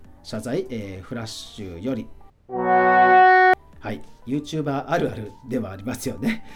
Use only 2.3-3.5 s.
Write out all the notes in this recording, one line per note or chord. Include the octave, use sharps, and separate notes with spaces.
B2 F#3 F#4